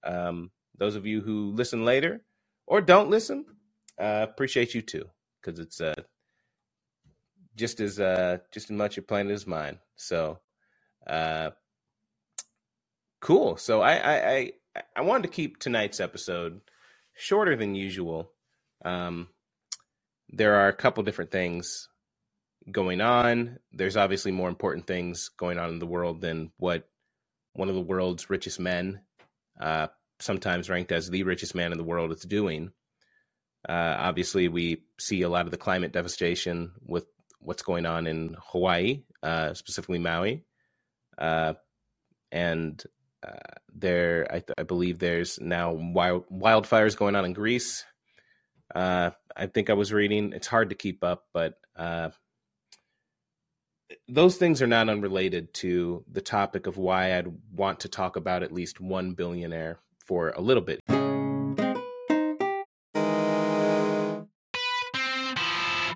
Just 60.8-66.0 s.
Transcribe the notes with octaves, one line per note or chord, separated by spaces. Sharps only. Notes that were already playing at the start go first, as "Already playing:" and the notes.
A2 C#3 G#3 C#4 G#4
G#3 C4
B4
D#4 C5
G4
D#3 E3 G#3
B4
C4
F3 E4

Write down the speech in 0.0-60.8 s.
Um, those of you who listen later or don't listen, uh, appreciate you too, because it's uh, just as uh, just as much your planet as mine. So, uh, cool. So I I I, I wanted to keep tonight's episode shorter than usual. Um, there are a couple different things going on. There's obviously more important things going on in the world than what one of the world's richest men, uh, sometimes ranked as the richest man in the world, is doing. Uh, obviously, we see a lot of the climate devastation with what's going on in Hawaii, uh, specifically Maui, uh, and uh, there, I, I, believe there's now wild, wildfires going on in Greece. Uh, I think I was reading. It's hard to keep up, but those things are not unrelated to the topic of why I'd want to talk about at least one billionaire for a little bit